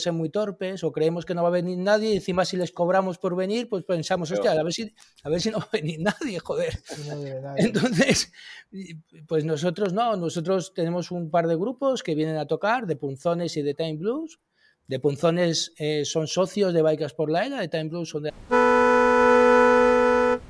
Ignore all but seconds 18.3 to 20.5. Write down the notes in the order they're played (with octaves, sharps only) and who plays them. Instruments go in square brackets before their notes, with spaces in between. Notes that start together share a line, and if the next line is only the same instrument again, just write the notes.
[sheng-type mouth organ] B3 A4 B4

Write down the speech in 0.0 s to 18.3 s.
ser muy torpes o creemos que no va a venir nadie y encima si les cobramos por venir, pues pensamos, hostia, a ver si, a ver si no va a venir nadie, joder. Entonces, pues nosotros no, nosotros tenemos un par de grupos que vienen a tocar, de Punzones y de Time Blues. De Punzones eh, son socios de Bikers por la Era, de Time Blues son de